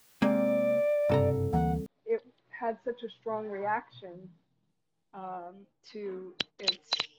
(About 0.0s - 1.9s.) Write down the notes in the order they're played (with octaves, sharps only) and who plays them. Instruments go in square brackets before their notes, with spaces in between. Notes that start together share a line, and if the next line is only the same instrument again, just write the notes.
[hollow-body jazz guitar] C3 A#3 C4 [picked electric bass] G#3 [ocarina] D5
[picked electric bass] F#1 G2 C3 [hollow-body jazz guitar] C2 A4 A#5
[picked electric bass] D2 E3 A#3 [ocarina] F#5